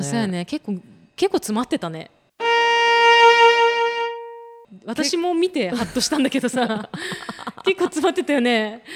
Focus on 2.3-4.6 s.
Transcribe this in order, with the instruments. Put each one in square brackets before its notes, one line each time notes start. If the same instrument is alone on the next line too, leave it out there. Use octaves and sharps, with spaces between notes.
[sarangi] A#4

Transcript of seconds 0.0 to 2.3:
ああそうやね。結構結構詰まってたね。